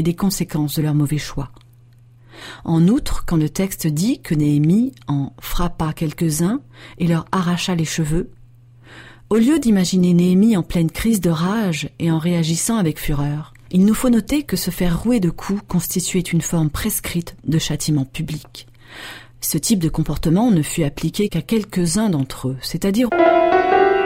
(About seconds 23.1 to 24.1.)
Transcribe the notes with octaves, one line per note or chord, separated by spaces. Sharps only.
F4
E4
F4
F#4
G4